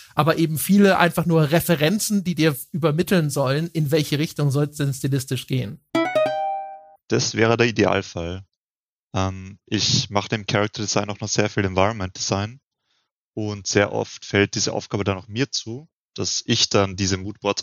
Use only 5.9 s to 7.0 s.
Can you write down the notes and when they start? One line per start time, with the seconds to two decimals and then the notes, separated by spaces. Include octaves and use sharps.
5.95 E4
6.05 F#5
6.15 D#5
6.26 G5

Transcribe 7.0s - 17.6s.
Das wäre der Idealfall. Ähm, ich mache im Character Design auch noch sehr viel Environment Design und sehr oft fällt diese Aufgabe dann auch mir zu, dass ich dann diese Moodboards